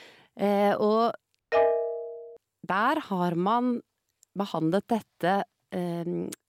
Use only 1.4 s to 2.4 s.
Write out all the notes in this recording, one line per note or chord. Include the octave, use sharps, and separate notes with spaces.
A#4 D#5 E5 G#5 D6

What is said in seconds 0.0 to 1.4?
Eh, og